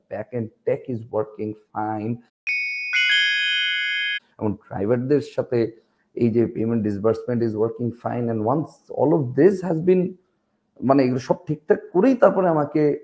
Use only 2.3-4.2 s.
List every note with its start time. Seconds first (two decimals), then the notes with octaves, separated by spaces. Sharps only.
2.47 C#7 D#7
2.93 F#6 C7 C#7 D#7 F#7
3.09 G#6 G7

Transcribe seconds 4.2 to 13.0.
এবং ড্রাইভারদের সাথে এই যে payment disbursement is working fine and once all of this has been মানে এগুলো সব ঠিকঠাক করেই তারপরে আমাকে